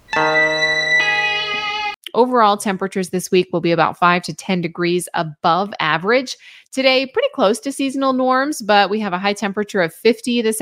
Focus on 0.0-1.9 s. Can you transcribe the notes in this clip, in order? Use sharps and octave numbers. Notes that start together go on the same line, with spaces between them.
D#3 A5 B6
G#4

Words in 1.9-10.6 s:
Overall, temperatures this week will be about 5 to 10 degrees above average. Today, pretty close to seasonal norms, but we have a high temperature of 50 this